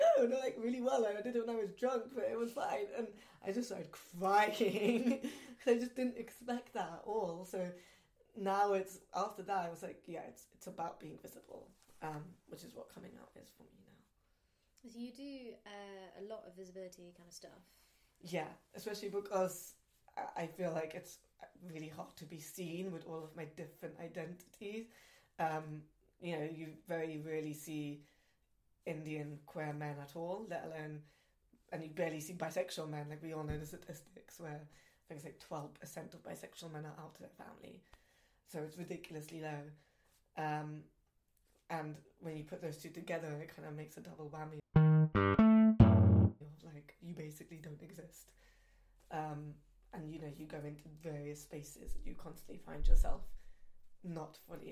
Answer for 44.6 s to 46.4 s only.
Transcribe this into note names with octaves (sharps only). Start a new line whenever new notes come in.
D#3
G2
A3
F#2 A2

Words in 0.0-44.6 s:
go? And they're like, really well. I did it when I was drunk, but it was fine. And I just started crying. because I just didn't expect that at all. So now it's, after that, I was like, yeah, it's, it's about being visible, um, which is what coming out is for me now. So you do uh, a lot of visibility kind of stuff. Yeah, especially because I- I feel like it's really hard to be seen with all of my different identities. Um, you know, you very rarely see Indian queer men at all, let alone and you barely see bisexual men. Like we all know the statistics where it's like twelve percent of bisexual men are out to their family, so it's ridiculously low. Um, and when you put those two together, it kind of makes a double whammy